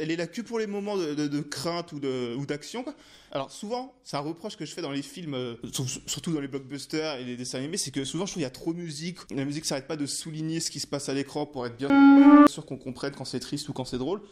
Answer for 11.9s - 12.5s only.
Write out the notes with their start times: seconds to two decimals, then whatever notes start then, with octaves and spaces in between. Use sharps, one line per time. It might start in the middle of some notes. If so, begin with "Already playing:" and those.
Already playing: C#4
12.17 D4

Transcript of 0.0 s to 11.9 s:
Elle est là que pour les moments de, crainte ou d'action. Alors souvent, c'est un reproche que je fais dans les films, euh, sur- surtout dans les blockbusters et les dessins animés, c'est que souvent je trouve qu'il y a trop de musique. La musique s'arrête pas de souligner ce qui se passe à l'écran pour être bien